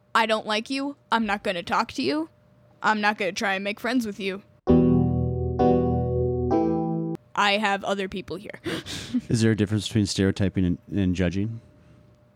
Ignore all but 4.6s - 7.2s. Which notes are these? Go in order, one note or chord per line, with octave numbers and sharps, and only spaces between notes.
E2 B2 G3 B3 F#4
E2 B2 G3 B3 F#4
E3 A3 E4 G4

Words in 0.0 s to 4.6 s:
I don't like you. I'm not going to talk to you. I'm not going to try and make friends with you.